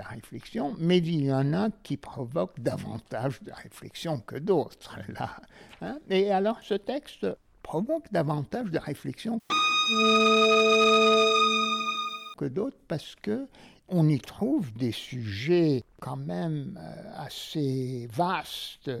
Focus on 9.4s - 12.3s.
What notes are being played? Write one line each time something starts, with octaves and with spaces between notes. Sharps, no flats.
D#6
A3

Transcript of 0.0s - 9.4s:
réflexion, mais il y en a qui provoquent davantage de réflexion que d'autres. Là, hein. Et alors, ce texte provoque davantage de réflexion